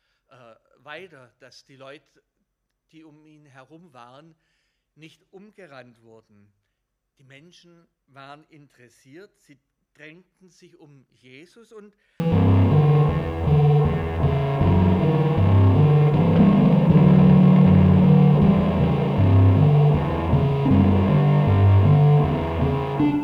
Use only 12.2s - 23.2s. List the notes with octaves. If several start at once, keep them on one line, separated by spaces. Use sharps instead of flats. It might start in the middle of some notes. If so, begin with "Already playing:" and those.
Already playing: E3
G2
D3
E2
D3
E2
C#3
F#2 E3
D3
G2
D3
G2 E3
G3 B3
D3
F#3
E3 G3
E2 D3 F#3
C#3
F#2
D3
F#3
E2 E3 G3
C#3
G2
D3
E2
C#3
C#4
F#2 G3 B3
D3
G2
D3
E2
C#3
D4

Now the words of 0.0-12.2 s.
äh, weiter, dass die Leute, die um ihn herum waren, nicht umgerannt wurden. Die Menschen waren interessiert, sie drängten sich um Jesus und